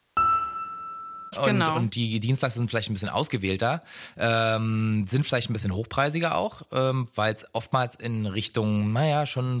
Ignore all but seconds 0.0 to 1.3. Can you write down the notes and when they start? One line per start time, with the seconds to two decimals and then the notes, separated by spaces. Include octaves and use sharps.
0.17 E6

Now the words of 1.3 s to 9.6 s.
und, genau. Und die Dienstleister sind vielleicht ein bisschen ausgewählter, ähm, sind vielleicht ein bisschen hochpreisiger auch, ähm, weil es oftmals in Richtung, naja, schon